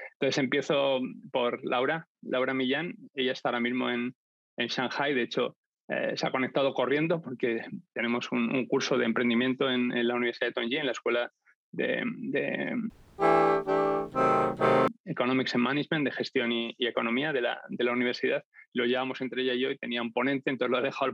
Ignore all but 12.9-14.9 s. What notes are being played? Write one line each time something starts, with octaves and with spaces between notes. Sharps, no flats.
E3 A3 D4 G4
E3 A3 D4 G4
C3 D#3 F#3 A3 C4
C3 D#3 F#3 A3 C4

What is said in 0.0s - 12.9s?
Entonces empiezo por Laura, Laura Millán, ella está ahora mismo en, en Shanghai, de hecho eh, se ha conectado corriendo porque tenemos un, curso de emprendimiento en, la Universidad de Tongji, en la Escuela de, de,